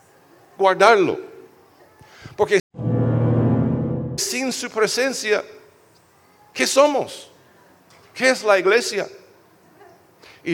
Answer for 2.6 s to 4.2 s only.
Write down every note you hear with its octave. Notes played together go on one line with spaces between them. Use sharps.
F1 A#1 D#2 D#3 E3